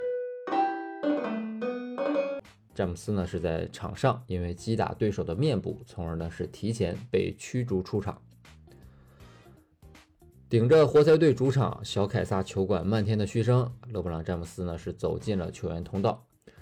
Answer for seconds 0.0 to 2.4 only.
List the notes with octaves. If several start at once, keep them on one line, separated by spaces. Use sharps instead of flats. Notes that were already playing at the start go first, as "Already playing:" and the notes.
Already playing: B4
F#4
E4 G4
D4
C#4
B3
A3
B3
C#4
D4
C#4